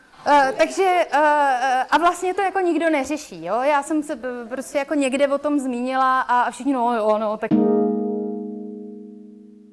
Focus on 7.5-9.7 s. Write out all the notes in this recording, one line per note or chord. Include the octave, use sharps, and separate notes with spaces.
G#3 A#3 D#4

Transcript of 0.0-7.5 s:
Uh, takže uh, a vlastně to jako nikdo neřeší, jo? Já jsem se prostě jako někde o tom zmínila a všichni, no jo, no, tak